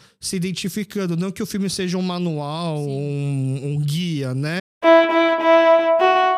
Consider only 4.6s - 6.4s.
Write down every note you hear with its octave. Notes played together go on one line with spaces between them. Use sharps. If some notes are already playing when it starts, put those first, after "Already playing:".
E4
E4
E4
F#4